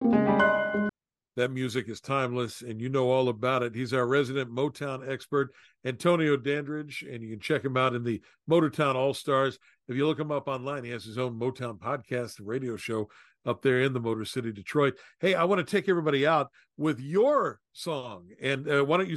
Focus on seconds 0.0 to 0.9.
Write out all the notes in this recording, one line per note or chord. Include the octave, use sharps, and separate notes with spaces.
A#3 C4
C#3 G#3
G3 G#3 G4
D5 D#5 C6 F#6
G#3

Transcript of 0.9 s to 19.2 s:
That music is timeless, and you know all about it. He's our resident Motown expert, Antonio Dandridge, and you can check him out in the Motortown All Stars. If you look him up online, he has his own Motown podcast radio show up there in the Motor City, Detroit. Hey, I want to take everybody out with your song, and uh, why don't you